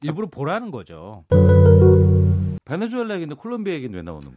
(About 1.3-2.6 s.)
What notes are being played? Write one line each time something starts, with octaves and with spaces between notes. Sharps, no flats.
F#2 D3 F#3 B4
B4
A#4
F#4